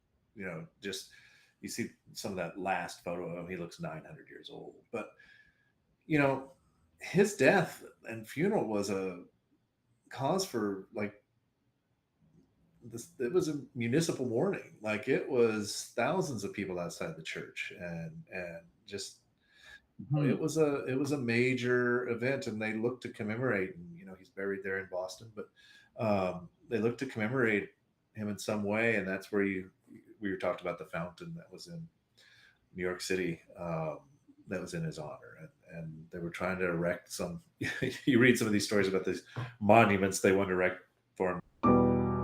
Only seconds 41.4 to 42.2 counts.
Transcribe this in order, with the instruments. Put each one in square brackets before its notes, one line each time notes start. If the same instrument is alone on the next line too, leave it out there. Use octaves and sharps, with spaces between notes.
[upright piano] E2 B2 G3 B3 D6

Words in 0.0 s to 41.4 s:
you know, just you see some of that last photo of him. He looks 900 years old, but you know, his death and funeral was a cause for like this it was a municipal mourning like it was thousands of people outside the church and and just mm-hmm. it was a it was a major event and they looked to commemorate and you know he's buried there in boston but um, they looked to commemorate him in some way and that's where you we were talked about the fountain that was in new york city um, that was in his honor and, and they were trying to erect some you read some of these stories about these monuments they want to erect for him.